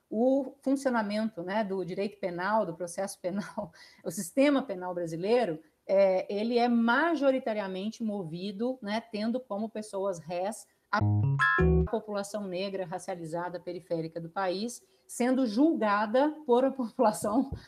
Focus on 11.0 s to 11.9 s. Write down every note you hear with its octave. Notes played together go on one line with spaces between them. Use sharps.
G#2
C#3
C6 E6 F6 G#6 A6
D2 E3 F#4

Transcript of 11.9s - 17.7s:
população negra racializada periférica do país, sendo julgada por a população